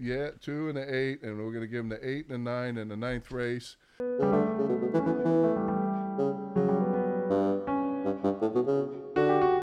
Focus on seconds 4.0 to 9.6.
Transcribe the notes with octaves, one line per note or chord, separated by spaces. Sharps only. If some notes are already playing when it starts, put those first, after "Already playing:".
Already playing: B3
C#3 G3
D3 A3
C#3
B2
B2
E3
C#4
E3 B3
B3
E3
B3
A3
G3
G3
C#3
C#3 F#3
G3
B3
B3
G2
C#4
G2
G2
A2
B2
C#3
D3 F#4
G4
F#4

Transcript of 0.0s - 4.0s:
Yeah, two and the eight, and we're going to give them the eight and the nine in the ninth race,